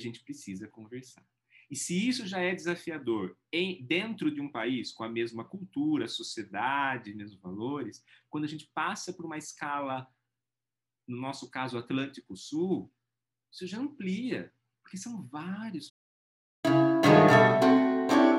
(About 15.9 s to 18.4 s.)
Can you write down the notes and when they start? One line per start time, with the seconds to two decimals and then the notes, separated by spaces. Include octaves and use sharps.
16.65 C#3 E4
17.03 G2 D#3 F3 F#3 G#3 A3
17.28 B2 G3 A3 E5
17.62 A3 C4 F#4
18.09 C4 D4 E4 G4 C#5